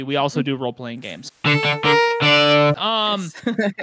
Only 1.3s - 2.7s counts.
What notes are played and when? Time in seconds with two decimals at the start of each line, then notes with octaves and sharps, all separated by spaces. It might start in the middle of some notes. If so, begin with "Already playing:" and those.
1.46 D3 A4
1.65 D3
1.84 D3 A#4
2.22 D3 D5